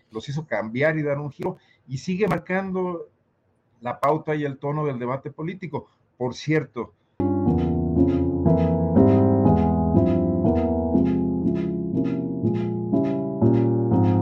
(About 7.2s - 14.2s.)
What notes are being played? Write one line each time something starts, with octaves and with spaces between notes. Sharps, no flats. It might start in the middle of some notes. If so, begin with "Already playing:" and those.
Already playing: G2 G3 C#4 F4
E2 C#3 E3 A#3 F4
F2 C#3 F3
F2 E3 A#3 E4
G#2 G3 C4 E4
E2 E3 G#3
G2 F3 C4 E4
E2 E3 A#3 E4
C3 F3 G#3 C4
C#3 F3 G#3 E4
C3 F3 A#3 C#4 E4
A#2 F3 G#3
C#3 G3 C#4 E4
A#2 G3 C#4
G#2 F3 C4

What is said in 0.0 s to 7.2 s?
los hizo cambiar y dar un giro y sigue marcando la pauta y el tono del debate político. Por cierto,